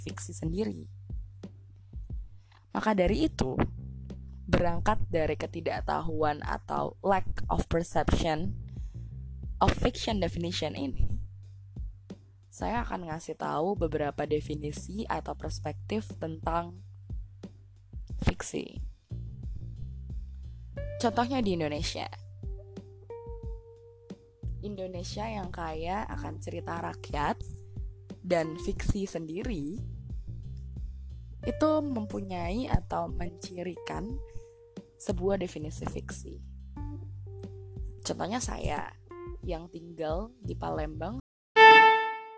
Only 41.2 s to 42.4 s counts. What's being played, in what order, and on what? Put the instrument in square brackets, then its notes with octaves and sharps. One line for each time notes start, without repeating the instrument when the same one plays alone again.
[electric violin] A4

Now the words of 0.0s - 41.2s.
fiksi sendiri. Maka dari itu, berangkat dari ketidaktahuan atau lack of perception of fiction definition ini, saya akan ngasih tahu beberapa definisi atau perspektif tentang fiksi. Contohnya di Indonesia. Indonesia yang kaya akan cerita rakyat dan fiksi sendiri itu mempunyai atau mencirikan sebuah definisi fiksi. Contohnya saya yang tinggal di Palembang